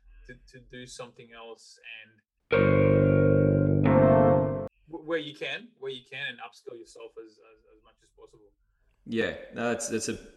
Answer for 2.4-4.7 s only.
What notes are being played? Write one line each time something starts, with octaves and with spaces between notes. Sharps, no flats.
G1 A#4 C5 C#5
C3 A3 A#3 C5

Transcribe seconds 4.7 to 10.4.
where you can, where you can, and upskill yourself as, as, as much as possible. Yeah, no, that's that's a